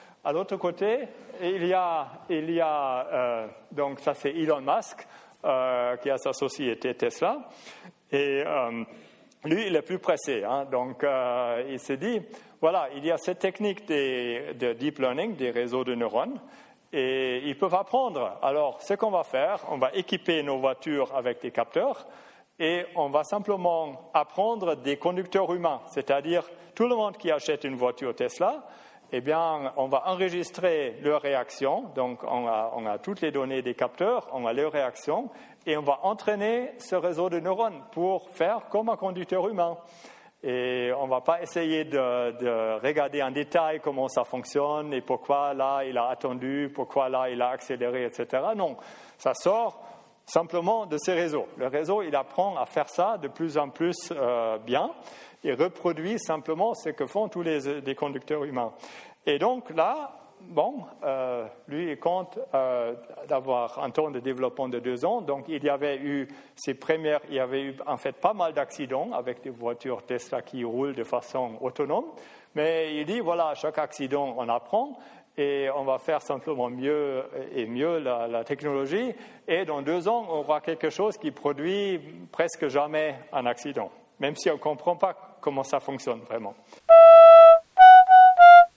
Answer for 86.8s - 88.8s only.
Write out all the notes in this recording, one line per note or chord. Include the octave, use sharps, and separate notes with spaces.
E5
F#5
F#5
F5